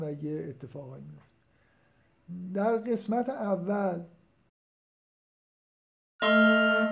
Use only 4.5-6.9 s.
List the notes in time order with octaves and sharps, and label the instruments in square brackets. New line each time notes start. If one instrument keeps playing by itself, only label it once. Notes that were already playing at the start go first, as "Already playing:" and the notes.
[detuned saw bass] A3 [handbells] D#5 C6 E6 [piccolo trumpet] F6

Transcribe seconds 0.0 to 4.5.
و یه اتفاقایی میفته. در قسمت اول